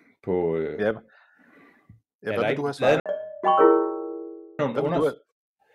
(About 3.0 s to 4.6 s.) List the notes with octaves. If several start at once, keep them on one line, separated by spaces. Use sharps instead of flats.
D5 D#5
F#4 D#5 G5 B5 C#6
E4 F4 G#4 A#4 C#5 E6